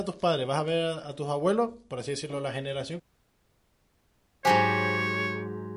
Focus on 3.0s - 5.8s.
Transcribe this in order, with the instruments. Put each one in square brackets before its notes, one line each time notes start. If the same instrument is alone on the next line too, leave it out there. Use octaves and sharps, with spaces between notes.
[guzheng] G#2 F#3 G4 [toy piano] C5 G#5 A5 [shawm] C#5